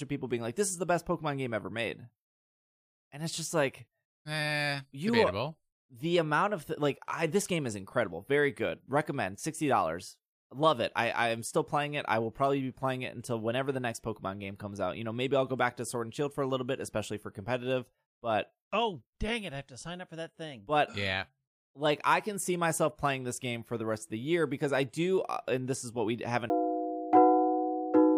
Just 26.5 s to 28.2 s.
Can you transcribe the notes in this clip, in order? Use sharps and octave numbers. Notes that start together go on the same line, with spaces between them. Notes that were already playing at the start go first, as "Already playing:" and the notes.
Already playing: D#4 F#4 B4 F5
D#4 F#4 B4 F#5
D#4 F#4 B4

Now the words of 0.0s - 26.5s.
of people being like, "This is the best Pokemon game ever made," and it's just like Eh, You- debatable. The amount of th- like I this game is incredible, very good. Recommend sixty dollars. Love it. I I am still playing it. I will probably be playing it until whenever the next Pokemon game comes out. You know, maybe I'll go back to Sword and Shield for a little bit, especially for competitive. But Oh, dang it. I have to sign up for that thing. but Yeah. like I can see myself playing this game for the rest of the year because I do, uh, and this is what we haven't